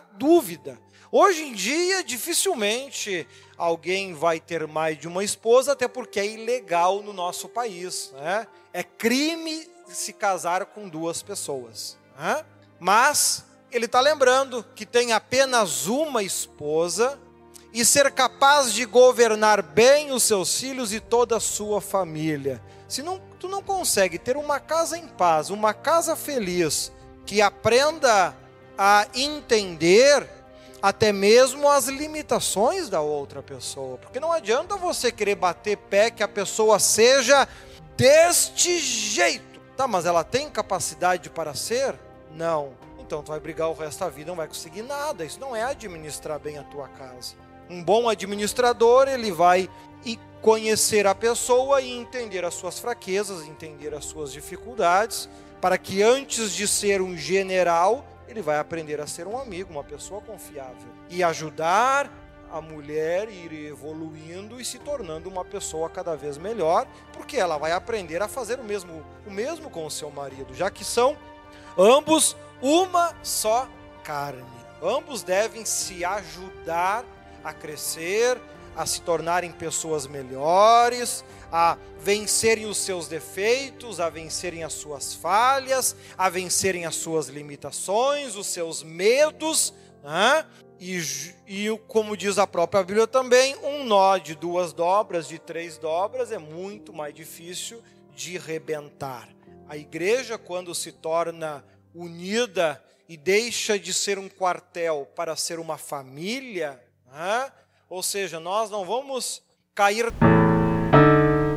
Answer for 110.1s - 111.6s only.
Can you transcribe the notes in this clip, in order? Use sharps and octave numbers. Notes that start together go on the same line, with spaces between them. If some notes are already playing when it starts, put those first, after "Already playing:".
E2 A2
D3 D#4 E6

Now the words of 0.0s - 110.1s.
dúvida. Hoje em dia, dificilmente alguém vai ter mais de uma esposa, até porque é ilegal no nosso país. Né? É crime se casar com duas pessoas. Né? Mas ele está lembrando que tem apenas uma esposa e ser capaz de governar bem os seus filhos e toda a sua família. Se não, tu não consegue ter uma casa em paz, uma casa feliz, que aprenda a entender até mesmo as limitações da outra pessoa, porque não adianta você querer bater pé que a pessoa seja deste jeito. Tá, mas ela tem capacidade para ser? Não então tu vai brigar o resto da vida, não vai conseguir nada. Isso não é administrar bem a tua casa. Um bom administrador, ele vai e conhecer a pessoa e entender as suas fraquezas, entender as suas dificuldades, para que antes de ser um general, ele vai aprender a ser um amigo, uma pessoa confiável e ajudar a mulher ir evoluindo e se tornando uma pessoa cada vez melhor, porque ela vai aprender a fazer o mesmo, o mesmo com o seu marido, já que são ambos uma só carne. Ambos devem se ajudar a crescer, a se tornarem pessoas melhores, a vencerem os seus defeitos, a vencerem as suas falhas, a vencerem as suas limitações, os seus medos. Né? E, e, como diz a própria Bíblia também, um nó de duas dobras, de três dobras, é muito mais difícil de rebentar. A igreja, quando se torna unida e deixa de ser um quartel para ser uma família, né? Ou seja, nós não vamos cair